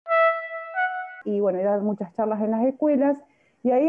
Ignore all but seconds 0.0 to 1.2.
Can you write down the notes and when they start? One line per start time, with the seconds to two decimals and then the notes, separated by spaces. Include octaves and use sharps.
0.09 E5
0.76 F#5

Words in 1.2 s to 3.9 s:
y bueno, de dar muchas charlas en las escuelas. Y ahí